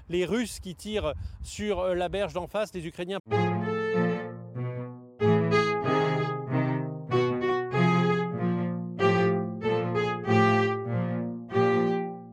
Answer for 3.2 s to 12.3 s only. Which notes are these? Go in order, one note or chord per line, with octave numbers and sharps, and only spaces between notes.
A2 F3 G#4
A4
A#2 F3
B2
A2 E3 G#4
G#4
C3 D#3 G#4
C3 D#3
B2 F#4
F#4
C3 F3 G#4
A#2 F3
A2 F3 G4
A#2 F3 A4
G#4
A2 F3 G4
A#2 F3
A#2 F3 G4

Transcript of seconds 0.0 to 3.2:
les Russes qui tirent sur la berge d'en face. Les Ukrainiens,